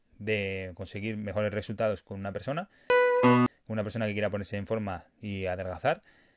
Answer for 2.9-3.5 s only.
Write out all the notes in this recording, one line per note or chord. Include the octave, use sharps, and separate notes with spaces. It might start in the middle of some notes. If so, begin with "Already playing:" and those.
Already playing: B4
B2 B3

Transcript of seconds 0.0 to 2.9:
de conseguir mejores resultados con una persona,